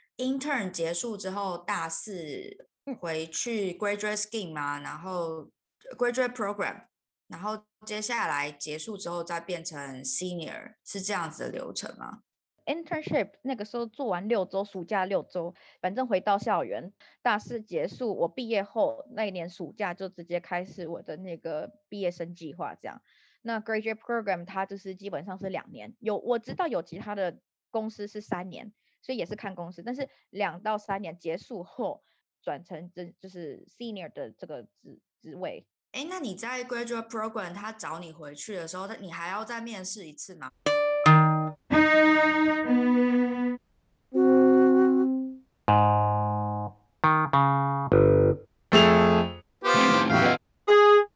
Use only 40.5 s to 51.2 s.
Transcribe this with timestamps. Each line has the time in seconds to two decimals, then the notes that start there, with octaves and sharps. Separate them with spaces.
40.66 D5
41.06 D#3
41.72 D#4
42.64 B3
44.15 C4 F#4
45.68 G#2
47.04 D#3
47.33 C#3
47.92 G1
48.72 F2 A3 G#4 F7
49.64 B3 F4 G4 C5
49.75 A3 C4
49.89 A2 D#3
50.09 E2 A2 C#3 F#3 G4 F5
50.21 D#3 B3 F4 D#5 F#5
50.69 G#4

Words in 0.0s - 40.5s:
intern 结束之后大四 回去 graduate scheme 吗？然后 graduate program，然后接下来结束之后再变成 senior，是这样子的流程吗？internship 那个时候做完六周，暑假六周，反正回到校园，大四结束，我毕业后那一年暑假就直接开始我的那个毕业生计划。这样，那 graduate program 它就是基本上是两年，有我知道有其他的公司是三年，所以也是看公司，但是两到三年结束后 转成这就是 senior 的这个职职位。哎，那你在 graduate program 他找你回去的时候，他你还要再面试一次吗？